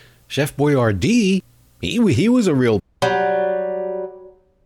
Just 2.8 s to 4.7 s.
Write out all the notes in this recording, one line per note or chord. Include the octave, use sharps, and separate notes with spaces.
F#3 G3